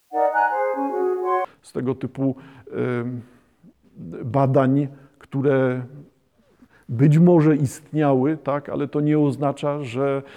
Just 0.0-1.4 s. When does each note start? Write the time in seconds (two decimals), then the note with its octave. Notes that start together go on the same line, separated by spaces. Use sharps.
0.12 D#4 A#4 D5 F#5
0.33 G#5 A#5 F#6
0.49 G#4 C5
0.76 C#4 G#5
0.91 F#4 G#4
1.23 F#4 C#5 F#5 C6